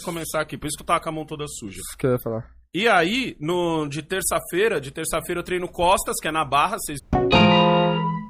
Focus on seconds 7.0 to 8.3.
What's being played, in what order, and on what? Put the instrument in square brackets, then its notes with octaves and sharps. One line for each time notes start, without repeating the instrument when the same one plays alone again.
[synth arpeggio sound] B2 F#4 [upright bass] C#4
[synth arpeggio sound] G#2 A3 D7 [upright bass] E3 G#3 [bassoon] F3 [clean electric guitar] G#4 A#4
[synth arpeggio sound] B5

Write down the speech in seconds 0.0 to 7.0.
começar aqui, por isso que eu tava com a mão toda suja. Isso que eu ia falar. E aí, no, de terça-feira, de terça-feira eu treino costas, que é na barra, vocês